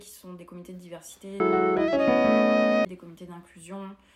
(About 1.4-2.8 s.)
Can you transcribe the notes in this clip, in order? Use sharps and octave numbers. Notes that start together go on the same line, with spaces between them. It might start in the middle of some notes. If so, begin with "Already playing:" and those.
Already playing: F#3 G#3 E4 F#4 A4
F#4
E4 D#5
C#4 E5
D#5
B3
A3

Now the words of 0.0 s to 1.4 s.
qui sont des comités de diversité,